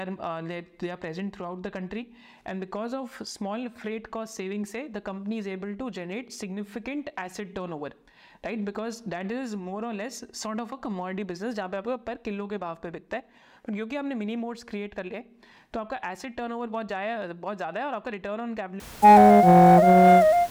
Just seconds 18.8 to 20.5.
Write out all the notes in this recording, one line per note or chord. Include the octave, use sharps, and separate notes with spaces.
G#3 G#5
F#5
F5
F3 F#5
D#5
F#3 F5
D#5
F5